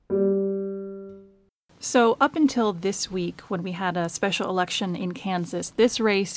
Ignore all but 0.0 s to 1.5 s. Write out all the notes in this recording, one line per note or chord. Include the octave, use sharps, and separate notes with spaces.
G3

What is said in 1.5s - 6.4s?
So, up until this week, when we had a special election in Kansas, this race